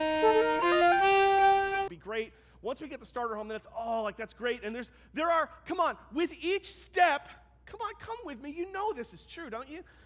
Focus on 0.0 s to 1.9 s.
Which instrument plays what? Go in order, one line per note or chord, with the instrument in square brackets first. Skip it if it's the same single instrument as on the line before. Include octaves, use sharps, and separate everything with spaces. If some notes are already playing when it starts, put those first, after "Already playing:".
Already playing: [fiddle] D#4
[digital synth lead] A4
A4
A#4
[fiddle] F4 [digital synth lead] C5
[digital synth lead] D#5
F5
G5
[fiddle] G4
G4
[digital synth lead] G5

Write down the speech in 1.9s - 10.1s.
be great. Once we get the starter home, then it's, oh, like that's great. And there's, there are, come on, with each step, come on, come with me. You know this is true, don't you?